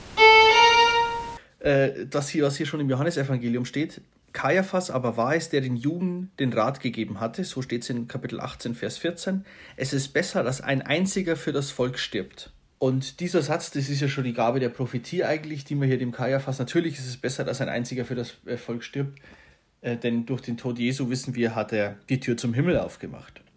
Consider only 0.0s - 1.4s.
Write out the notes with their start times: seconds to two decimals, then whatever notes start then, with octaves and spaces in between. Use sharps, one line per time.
0.18 A4
0.52 A#4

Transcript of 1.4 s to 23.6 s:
äh, dass hier, was hier schon im Johannesevangelium steht, Kaiaphas aber war es, der den Juden den Rat gegeben hatte, so steht es in Kapitel 18, Vers 14, es ist besser, dass ein einziger für das Volk stirbt. Und dieser Satz, das ist ja schon die Gabe der Prophetie eigentlich, die man hier dem Kaiaphas, natürlich ist es besser, dass ein einziger für das äh, Volk stirbt, äh, denn durch den Tod Jesu, wissen wir, hat er die Tür zum Himmel aufgemacht.